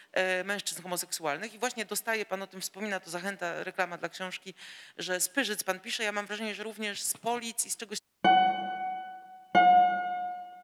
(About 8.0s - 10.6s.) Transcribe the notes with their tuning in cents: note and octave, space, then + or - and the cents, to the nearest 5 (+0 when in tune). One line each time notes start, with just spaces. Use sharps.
F#5 +15
F#5 -45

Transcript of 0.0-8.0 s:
mężczyzn homoseksualnych i właśnie dostaje, pan o tym wspomina, to zachęta, reklama dla książki, że z Pyrzyc pan pisze, ja mam wrażenie, że również z Polic i z czegoś